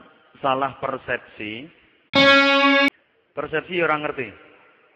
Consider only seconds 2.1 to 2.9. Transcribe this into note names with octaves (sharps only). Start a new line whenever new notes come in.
C#4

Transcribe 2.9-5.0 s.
Persepsi ya orang ngerti.